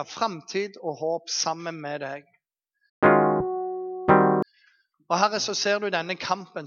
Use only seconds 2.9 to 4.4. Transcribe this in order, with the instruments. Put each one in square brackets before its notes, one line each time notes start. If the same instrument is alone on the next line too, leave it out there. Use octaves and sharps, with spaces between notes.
[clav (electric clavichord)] D#3 G#3 C#4 F4 [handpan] F#4
[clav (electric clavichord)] D#3 G3 C4 [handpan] F#4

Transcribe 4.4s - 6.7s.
Og Herre, så ser du denne kampen